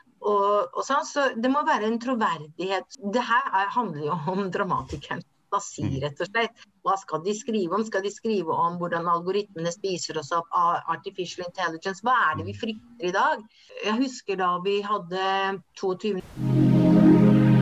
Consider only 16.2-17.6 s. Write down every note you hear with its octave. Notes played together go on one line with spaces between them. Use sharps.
C3 F3 G#3 D#4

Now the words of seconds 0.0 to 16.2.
og, og sånn, så det må være en troverdighet. Det her er, handler jo om dramatikernes fantasi, rett og slett. Hva skal de skrive om? Skal de skrive om hvordan algoritmene spiser oss opp av artificial intelligence? Hva er det vi frykter i dag? Jeg husker da vi hadde 22.